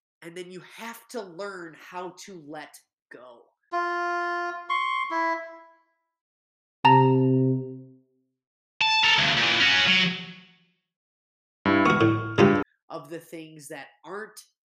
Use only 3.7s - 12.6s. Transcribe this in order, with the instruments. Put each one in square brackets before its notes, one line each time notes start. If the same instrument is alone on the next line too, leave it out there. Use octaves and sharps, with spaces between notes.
[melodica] F4
C6 C#6
E4
[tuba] C3 [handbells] A5 A#5
[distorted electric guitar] A5
A4 A#4
D2 G2
A#2 E3
C#4 F#4
F#3
[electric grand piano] G2 E4
[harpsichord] B3 F#4 [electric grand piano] C#6 F6
[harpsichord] A2
[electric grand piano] G2 [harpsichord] C#3 F4 G4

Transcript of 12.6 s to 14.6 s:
of the things that aren't